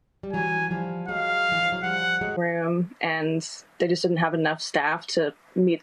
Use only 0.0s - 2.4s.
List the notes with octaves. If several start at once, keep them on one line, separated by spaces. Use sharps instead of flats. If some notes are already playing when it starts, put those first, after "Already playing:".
G3
E3 F#3 G#5
F3 G3
F#3 G#3 F5
E3
F3
F#3
F3 G3 F#5
F#3 G#3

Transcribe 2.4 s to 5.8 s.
room, and they just didn't have enough staff to meet